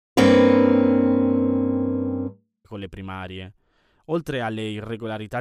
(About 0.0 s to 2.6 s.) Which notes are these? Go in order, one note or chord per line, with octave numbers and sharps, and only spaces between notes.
G2 A#3 C4 C#4 B4